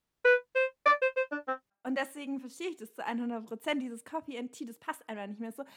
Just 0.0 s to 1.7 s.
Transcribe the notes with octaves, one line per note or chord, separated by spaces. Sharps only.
B4
C5
D5
C5
C5
D4
C4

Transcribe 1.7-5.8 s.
Und deswegen verstehe ich das zu 100 Prozent. Dieses Coffee and Tea, das passt einfach nicht mehr so.